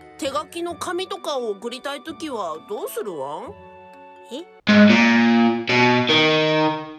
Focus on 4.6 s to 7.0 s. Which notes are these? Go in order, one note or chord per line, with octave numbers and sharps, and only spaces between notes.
G#2
A#2
B2
D#3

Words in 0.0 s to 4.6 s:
手書きの紙とかを送りたい時はどうするわん？